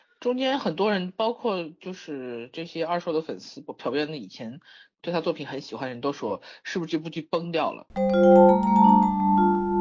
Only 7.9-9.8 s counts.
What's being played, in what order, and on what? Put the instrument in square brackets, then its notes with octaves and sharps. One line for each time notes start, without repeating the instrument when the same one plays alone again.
[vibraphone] G3 C5
F4 C5
G5
G3 A5
A3 A#5
A3 A#5
A5
D4 A#5
G3 A5
G3
F4
F4